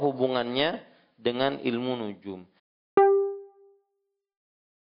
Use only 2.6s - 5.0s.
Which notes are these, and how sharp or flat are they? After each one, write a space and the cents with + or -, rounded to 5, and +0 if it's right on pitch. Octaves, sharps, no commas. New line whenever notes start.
G4 +20